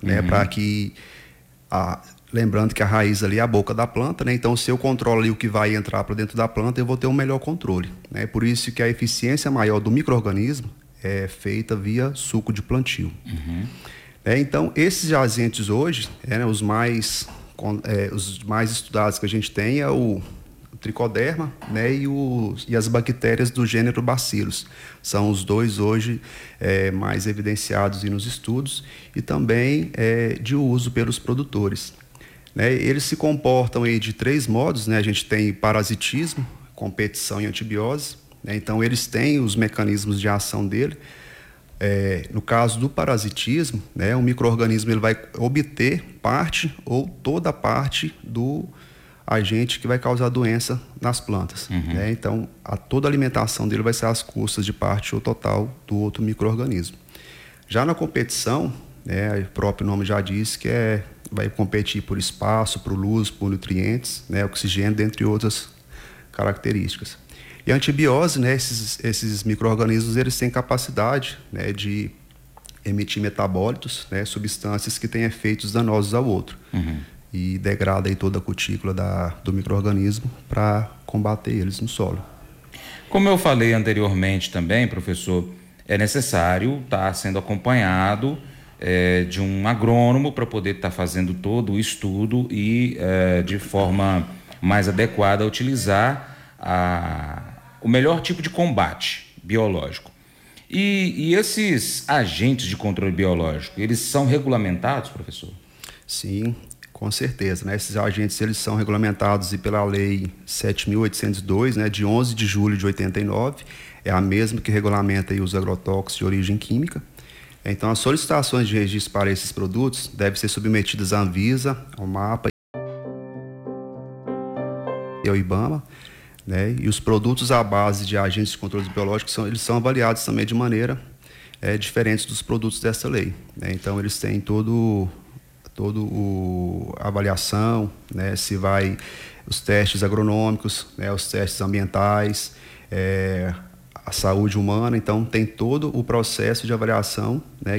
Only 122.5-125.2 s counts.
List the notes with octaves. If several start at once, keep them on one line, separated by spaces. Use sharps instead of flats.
C3 D5
G3 C4
C3
G3 C4
C3
G3 C4
C3 D5
G3 C4 C5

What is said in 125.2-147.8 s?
e ao IBAMA, né? E os produtos à base de agentes de controle biológicos são, eles são avaliados também de maneira é, diferente dos produtos dessa lei. Né? Então, eles têm todo todo o avaliação, né? Se vai os testes agronômicos, né? Os testes ambientais, é, a saúde humana. Então, tem todo o processo de avaliação, né?